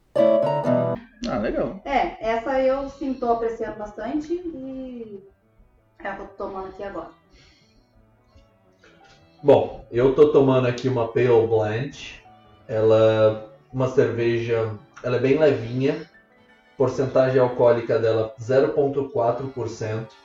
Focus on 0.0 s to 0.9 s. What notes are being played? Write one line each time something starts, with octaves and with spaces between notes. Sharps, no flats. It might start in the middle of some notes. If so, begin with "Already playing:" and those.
A3 E4 C#5 D5
D3 E4 A#5
B2 E3 G3 B3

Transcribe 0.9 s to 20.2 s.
Ah, legal. É, essa eu sim tô apreciando bastante e é a que eu tô tomando aqui agora. Bom, eu tô tomando aqui uma Pale Blend. Ela uma cerveja, ela é bem levinha. Porcentagem alcoólica dela 0.4%,